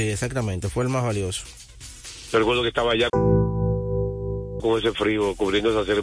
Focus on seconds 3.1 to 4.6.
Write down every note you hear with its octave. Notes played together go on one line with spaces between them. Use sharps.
B1 A2 E3 G4 B4